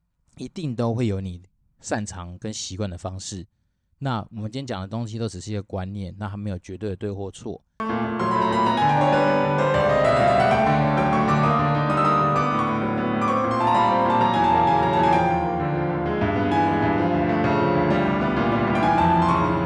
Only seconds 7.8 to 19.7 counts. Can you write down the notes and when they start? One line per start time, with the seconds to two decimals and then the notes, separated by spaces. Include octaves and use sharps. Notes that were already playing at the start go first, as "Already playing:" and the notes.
Already playing: A3 C#6
7.89 A#2
8.04 A#2
8.19 F#3 C6
8.31 A3 B5
8.42 A#5
8.51 A#2 B5
8.66 B3 A#5
8.77 D3 G#5
8.89 G5
8.97 D4 C#5
9.12 G3 B4
9.28 B3
9.43 D3
9.58 G3 C5
9.74 C#2 D5
9.89 C4 D#5
10.05 B2 E5
10.16 G3 F5
10.28 E5
10.36 C#2 F#5
10.51 A3 G5
10.66 D3
10.82 C#4
10.97 F#3 G5
11.13 A3 C#6
11.28 D3 D6
11.43 A#3 D#6
11.59 D3
11.75 D#4
11.89 G3 D#6
11.97 E6
12.05 A#3 D#6
12.21 D3
12.36 B3 D6
12.51 A2
12.59 C#6
12.67 A2
12.82 F#3
12.97 B3
13.13 A2
13.22 D6
13.28 C4 C#6
13.44 A#2
13.51 C6
13.59 F4 A5
13.67 A#5
13.74 G3 B5
13.90 C4
14.05 A#2 A5
14.21 F#3 A#5
14.34 E2 G#5
14.44 A5
14.52 A#3
14.67 C#3 G#5
14.82 F#3 A#5
14.93 E2 A5
15.03 G#5
15.13 F3 G5
15.29 D#2
15.43 A#3
15.60 D3
15.75 F3
15.90 D#2
16.06 G#3
16.21 G2
16.36 B3
16.52 E3 G#5
16.67 G#3
16.82 G2
16.98 F3
17.14 D2
17.29 A3
17.44 C#3
17.60 F3
17.75 D2
17.90 G3
18.05 C2
18.21 B3
18.36 A#2
18.52 G3
18.68 C2
18.75 G5
18.83 E3 G#5
18.98 F2 A5
19.13 F2
19.22 C6
19.29 C#3 C#6
19.44 E3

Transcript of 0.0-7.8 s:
一定都会有你擅长跟习惯的方式。那我们今天讲的东西都只是一个观念，那还没有绝对的对或错。